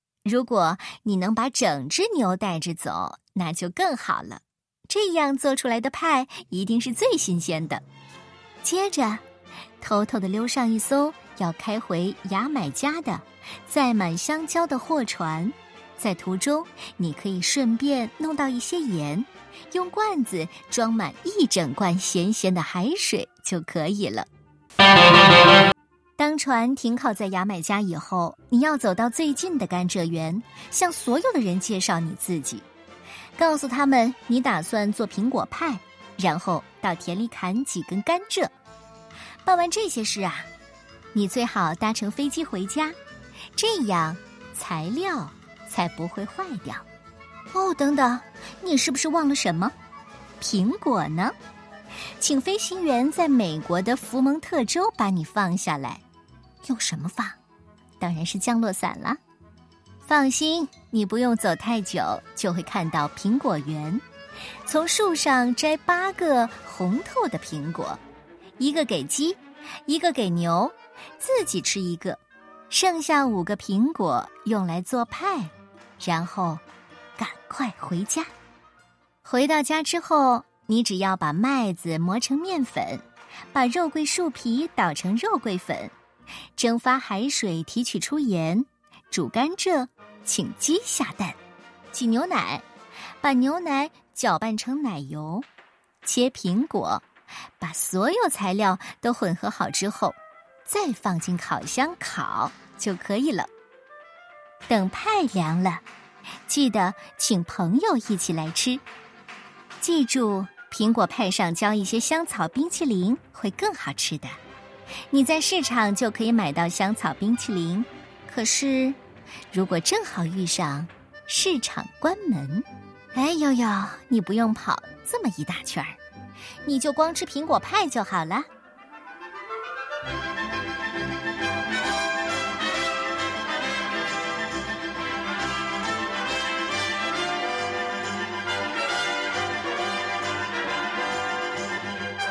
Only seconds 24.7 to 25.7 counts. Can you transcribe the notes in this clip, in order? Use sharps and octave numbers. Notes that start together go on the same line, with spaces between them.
G3
F3
G3
F3
G3